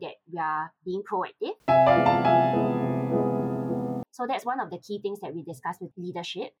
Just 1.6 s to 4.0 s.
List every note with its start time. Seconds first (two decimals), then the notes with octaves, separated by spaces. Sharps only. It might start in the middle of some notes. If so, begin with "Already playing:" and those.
1.68 C3 E5 G#5
1.87 D5 F5
1.96 E3 G#3 B3
2.06 F5 A5
2.25 C3 E5 G#5
2.53 E3 G#3 B3
2.82 C3
3.11 E3 G#3 B3
3.39 C3
3.68 E3 G#3 B3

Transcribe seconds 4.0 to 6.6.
So that's one of the key things that we discussed with leadership.